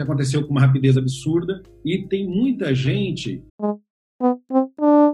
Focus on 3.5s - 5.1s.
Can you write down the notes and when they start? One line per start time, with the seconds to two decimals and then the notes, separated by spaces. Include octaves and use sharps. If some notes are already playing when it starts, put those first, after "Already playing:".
3.61 G#3
4.21 B3
4.51 C4
4.80 D4